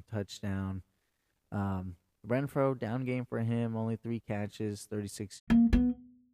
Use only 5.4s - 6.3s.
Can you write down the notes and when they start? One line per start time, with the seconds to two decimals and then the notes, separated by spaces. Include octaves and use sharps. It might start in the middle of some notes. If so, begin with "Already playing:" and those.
5.50 A#3
5.73 B3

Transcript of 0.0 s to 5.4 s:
a touchdown. Um, Renfrow, down game for him, only three catches, 36